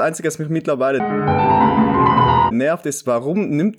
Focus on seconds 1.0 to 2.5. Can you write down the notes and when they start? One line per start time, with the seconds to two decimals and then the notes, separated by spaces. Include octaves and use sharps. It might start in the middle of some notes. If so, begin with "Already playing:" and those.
Already playing: G#3 F#5
1.10 D3
1.27 G1 G5
1.38 A5
1.43 C3
1.50 A#5
1.60 C#2 B5
1.77 C#2
1.94 E1 C6
2.06 B5
2.11 E1
2.17 B5
2.28 A#5